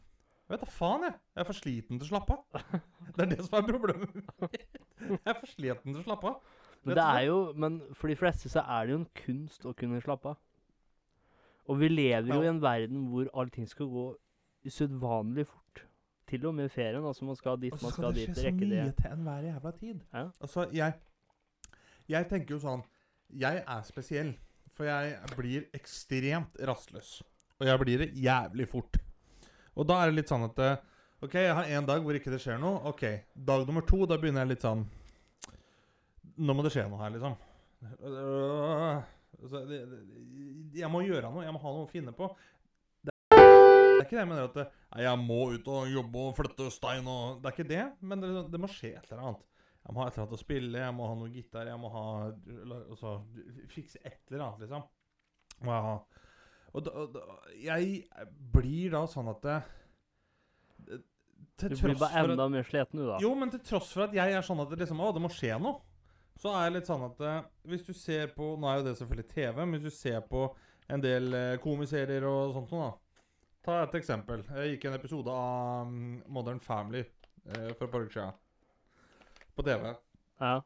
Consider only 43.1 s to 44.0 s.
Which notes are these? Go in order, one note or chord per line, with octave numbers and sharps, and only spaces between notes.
A4
G4 B4